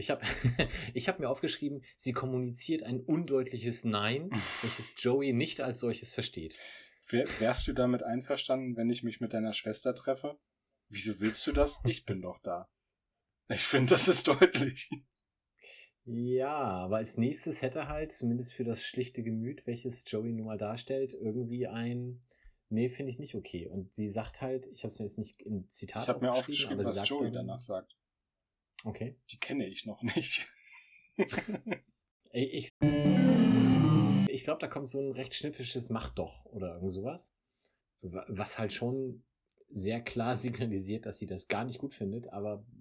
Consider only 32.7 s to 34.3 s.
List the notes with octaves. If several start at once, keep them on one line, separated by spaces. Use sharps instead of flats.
D3 D4
F#3 D4
C4
A#3 C4
A3
A#2 A3
F#3
A#2 D#3
D#3
D3 G3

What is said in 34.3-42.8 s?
ich glaube, da kommt so ein recht schnippisches Macht doch oder irgend sowas. Wa- Was halt schon sehr klar signalisiert, dass sie das gar nicht gut findet, aber